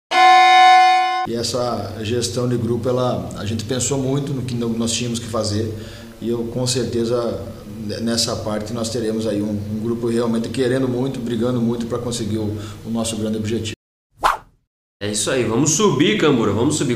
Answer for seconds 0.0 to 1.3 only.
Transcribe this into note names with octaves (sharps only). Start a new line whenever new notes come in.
F4 F#5